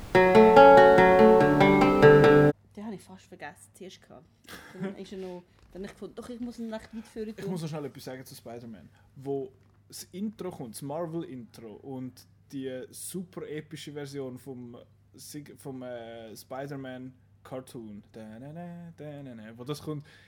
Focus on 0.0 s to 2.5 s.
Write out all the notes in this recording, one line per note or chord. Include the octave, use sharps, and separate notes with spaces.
F#3
A3
C#4
F#4
F#3
A3
D3
G3
C4
D3
D3